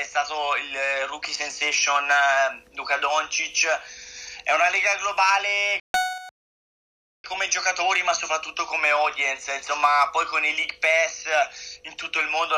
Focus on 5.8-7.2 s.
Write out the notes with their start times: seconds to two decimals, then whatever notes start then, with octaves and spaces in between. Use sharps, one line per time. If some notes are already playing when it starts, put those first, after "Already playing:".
5.94 F#5